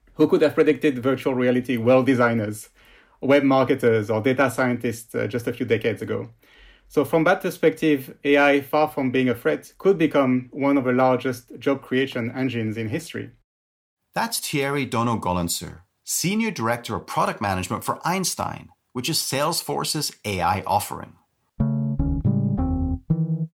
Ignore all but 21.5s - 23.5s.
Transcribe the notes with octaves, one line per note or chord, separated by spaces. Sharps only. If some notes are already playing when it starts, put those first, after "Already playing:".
C#3 A3
D#1 C#2 D#3 C#4
A2 C#3 G3 G#3
F1 D#2 C4
D#3 E3